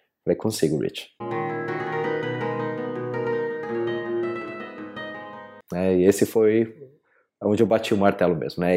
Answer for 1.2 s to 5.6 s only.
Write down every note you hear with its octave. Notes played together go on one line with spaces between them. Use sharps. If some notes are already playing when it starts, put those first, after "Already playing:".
Already playing: A#2 G#3 C#4
D#3
E4
D#3 F#4
G#4
D#3
A#4
D#4 B4
B2 B4
G#3 A#4
D#4
B3
B2
G#3 A#4
A#4
D#4
D#4
G#4
A#2
C#5
G#3 D#5
A#2
G#2 E5
E5
G#2
E5
B3 D#5
G#2
D#4 D#5
G#3
D#4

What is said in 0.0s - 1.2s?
falei: consigo, Rich.